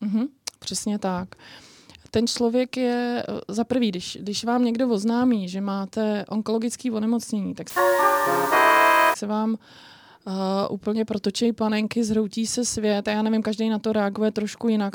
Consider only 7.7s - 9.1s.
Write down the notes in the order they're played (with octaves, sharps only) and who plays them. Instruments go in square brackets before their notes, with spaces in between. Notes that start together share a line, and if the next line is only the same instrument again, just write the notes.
[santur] F4 C#5 A#5
D4 G4
[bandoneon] C#3 F3
[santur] A3 F#4 A#4 [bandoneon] E4 C5 D#5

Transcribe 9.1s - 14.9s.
se vám uh, uh, úplně protočí panenky, zhroutí se svět a já nevím, každý na to reaguje trošku jinak,